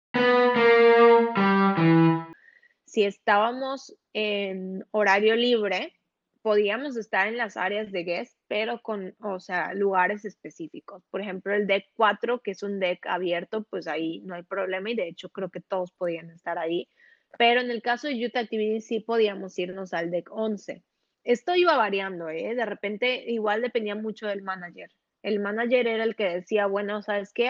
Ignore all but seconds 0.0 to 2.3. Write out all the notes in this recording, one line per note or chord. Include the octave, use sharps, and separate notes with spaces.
B3
A#3
G3
E3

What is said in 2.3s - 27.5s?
si estábamos en horario libre, podíamos estar en las áreas de guest, pero con, o sea, lugares específicos. Por ejemplo, el deck 4, que es un deck abierto, pues ahí no hay problema y de hecho creo que todos podían estar ahí. Pero en el caso de Utah Activity sí podíamos irnos al deck 11. Esto iba variando, ¿eh? De repente igual dependía mucho del manager. El manager era el que decía, bueno, ¿sabes qué?